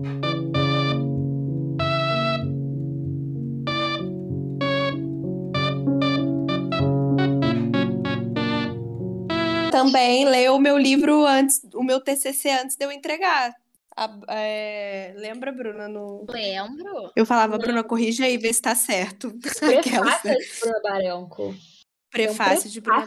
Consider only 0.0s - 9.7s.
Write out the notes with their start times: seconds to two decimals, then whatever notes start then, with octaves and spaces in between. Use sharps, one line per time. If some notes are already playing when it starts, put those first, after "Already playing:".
Already playing: C#3
0.23 E3 D5
0.54 C#3 D5
0.86 A#3
1.17 C#3
1.48 E3
1.79 C#3 E5
2.11 A#3
2.42 C#3
2.73 E3
3.05 C#3
3.35 A#3
3.67 E4 D5
3.99 F#3
4.30 C#3
4.61 C#4 C#5
4.92 E4
5.23 F#3
5.54 C#3 D5
5.87 C#4
6.02 D5
6.17 E4
6.49 F#3 D5
6.72 E5
6.79 C#3
7.11 C#4
7.18 F#4
7.42 A#2 E4
7.74 F#3 C#4
8.05 A#2 C#4
8.36 A#3 D4
8.68 A#2
8.99 F#3
9.29 A#2 E4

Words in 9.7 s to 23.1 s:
também leu o meu livro antes, o meu TCC antes de eu entregar. A- é, lembra, Bruna? No... Lembro. Eu falava, Bruna, corrija aí, vê se tá certo. Aquelas, Prefácio de Bruna Barenco. Prefácio de Bruna.